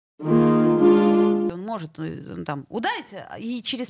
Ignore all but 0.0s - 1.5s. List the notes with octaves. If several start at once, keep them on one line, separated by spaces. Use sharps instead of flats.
D#3 A#3 F4 G#4
G#3 D4 F4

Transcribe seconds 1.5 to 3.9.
он может э, он, там, ударить и через